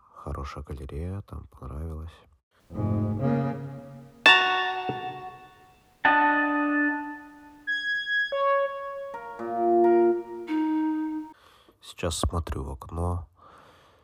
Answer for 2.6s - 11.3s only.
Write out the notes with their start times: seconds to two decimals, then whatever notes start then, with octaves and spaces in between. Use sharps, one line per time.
2.71 F1 G#2
3.20 C#3 A#3
4.26 F#4 A5 A#5
6.05 D4 D#5 F#5 A5
7.67 G#6
8.32 C#5
9.14 A#4
9.39 A#2
9.84 A#4
10.48 D#4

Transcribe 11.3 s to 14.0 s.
Сейчас смотрю в окно,